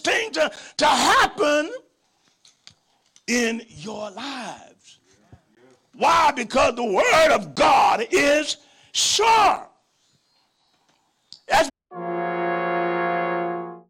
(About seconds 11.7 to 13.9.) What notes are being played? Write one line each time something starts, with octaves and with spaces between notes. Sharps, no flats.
F3 F#3 A#3 F4 G#4 C#5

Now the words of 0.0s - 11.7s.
things to happen in your lives. Why? Because the Word of God is sharp. As